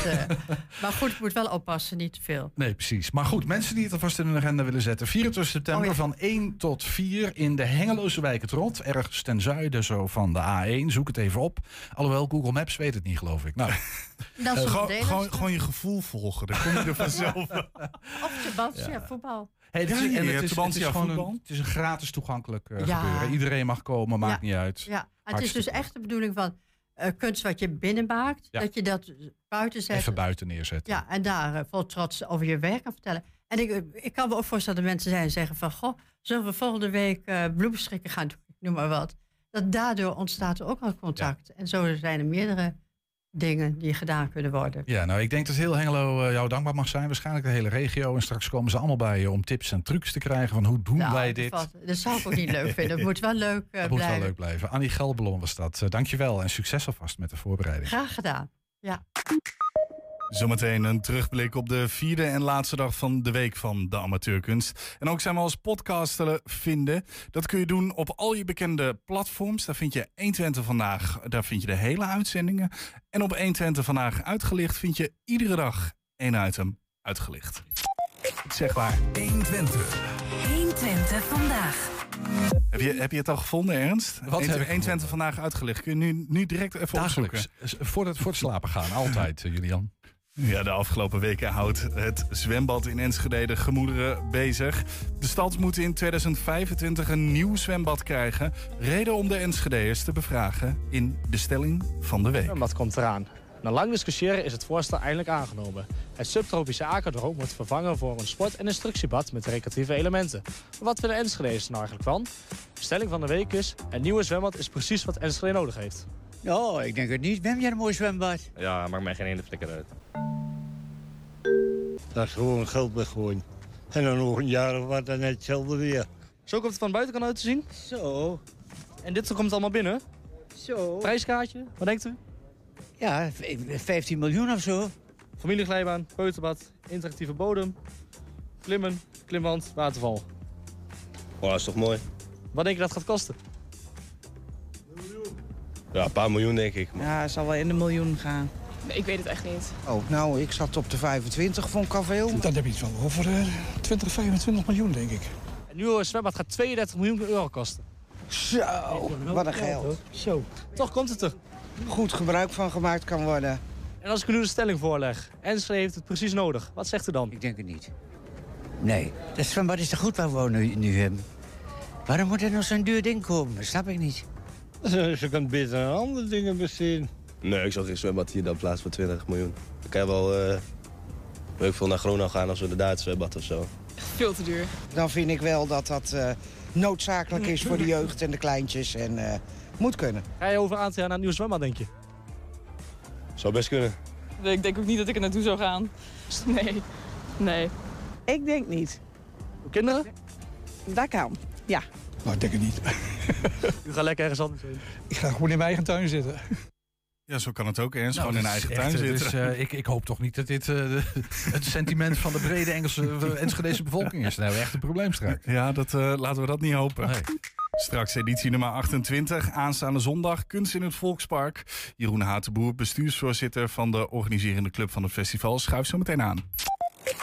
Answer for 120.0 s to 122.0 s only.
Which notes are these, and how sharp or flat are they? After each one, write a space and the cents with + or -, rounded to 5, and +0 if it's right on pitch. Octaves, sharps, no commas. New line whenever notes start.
D3 +45 A3 +15
A#3 -40 G4 +0 A#4 +0